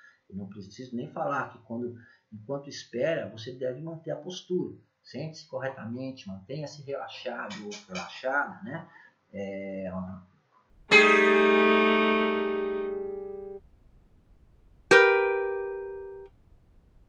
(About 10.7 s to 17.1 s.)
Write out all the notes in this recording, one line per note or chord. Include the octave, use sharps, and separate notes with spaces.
G3 A3 D#4 G#4
G4 A#4 B4